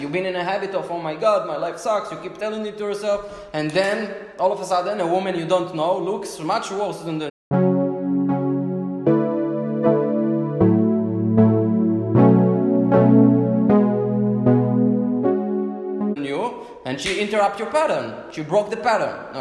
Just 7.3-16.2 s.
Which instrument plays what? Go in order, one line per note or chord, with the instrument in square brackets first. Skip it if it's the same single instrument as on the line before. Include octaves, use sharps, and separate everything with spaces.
[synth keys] C#3 F#3 C#4
C#3 F#3 C#4
D3 A3 E4 B4 D5
D3 A3 E4 B4 D5
A2 F#3 A3 E4
A2 F#3 A3 E4
B2 F#3 A3 C#4
B2 F#3 A3 C#4
B2 G#3 B3
B2 G#3 B3
G#3 C#4 F#4
G#3